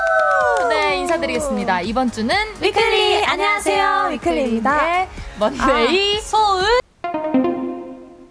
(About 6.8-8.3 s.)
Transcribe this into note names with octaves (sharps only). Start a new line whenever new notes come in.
F4
D#4
D#4
C4
F4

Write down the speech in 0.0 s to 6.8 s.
네, 인사드리겠습니다. 이번 주는 위클리 안녕하세요 위클리입니다. 네, 먼데이 소은